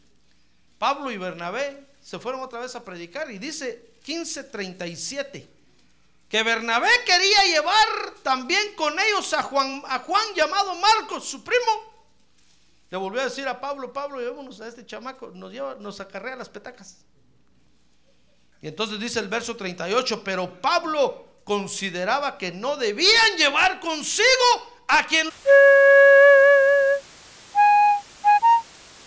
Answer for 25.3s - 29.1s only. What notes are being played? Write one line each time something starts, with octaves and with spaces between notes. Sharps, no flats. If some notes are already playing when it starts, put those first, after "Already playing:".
C#5
G#5
G#5
A#5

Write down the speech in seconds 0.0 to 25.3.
Pablo y Bernabé se fueron otra vez a predicar y dice 15:37 que Bernabé quería llevar también con ellos a Juan, a Juan llamado Marcos, su primo. Le volvió a decir a Pablo, Pablo, llevémonos a este chamaco, nos lleva, nos acarrea las petacas. Y entonces dice el verso 38, pero Pablo consideraba que no debían llevar consigo a quien